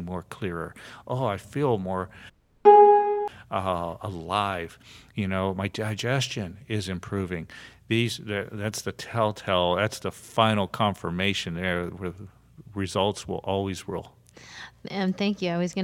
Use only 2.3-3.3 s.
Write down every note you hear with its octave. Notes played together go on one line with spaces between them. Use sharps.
G#4